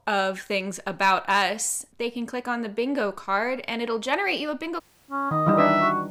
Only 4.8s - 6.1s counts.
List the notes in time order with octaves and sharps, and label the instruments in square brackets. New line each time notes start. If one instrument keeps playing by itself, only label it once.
[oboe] C#4
[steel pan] D#3 [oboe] D#5
[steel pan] E3 G3 D#4
[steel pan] D4 D#4 B4 [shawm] E5
[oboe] F#4